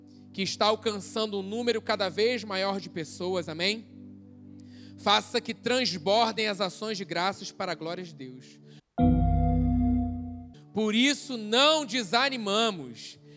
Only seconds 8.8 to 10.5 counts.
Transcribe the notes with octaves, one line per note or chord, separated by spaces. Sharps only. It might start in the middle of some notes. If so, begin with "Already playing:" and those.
A1 F2 D#3 B3 F5